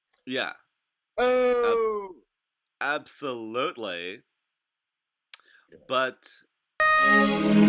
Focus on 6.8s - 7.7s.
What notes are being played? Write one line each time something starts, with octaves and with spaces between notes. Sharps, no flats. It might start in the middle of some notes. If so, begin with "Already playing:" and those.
Already playing: D#5
G#3 C#4 G#4 C#5
E3 G#3 D#4